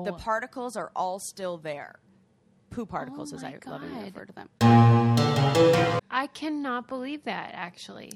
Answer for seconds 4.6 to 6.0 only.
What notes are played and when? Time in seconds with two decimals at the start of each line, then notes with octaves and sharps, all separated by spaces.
4.61 A#2
5.17 D3
5.36 C#3
5.55 E3
5.73 F3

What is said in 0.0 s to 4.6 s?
this, the particles are all still there. Poo particles, Oh as I God. refer to them.